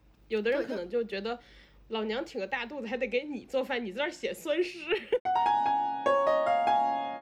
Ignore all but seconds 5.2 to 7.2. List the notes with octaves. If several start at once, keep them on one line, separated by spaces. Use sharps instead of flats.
F#5
A#5
G#5
G#5
C#5
D#5
F5
G#5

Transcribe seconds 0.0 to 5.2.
有的人可能就觉得老娘挺个大肚子还得给你做饭，你在那儿写酸诗。